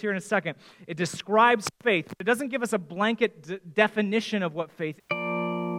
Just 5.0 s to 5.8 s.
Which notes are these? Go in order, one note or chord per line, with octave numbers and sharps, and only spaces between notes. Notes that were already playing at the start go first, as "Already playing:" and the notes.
F3 A#3 D5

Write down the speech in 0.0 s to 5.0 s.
here in a second, it describes faith. It doesn't give us a blanket d- definition of what faith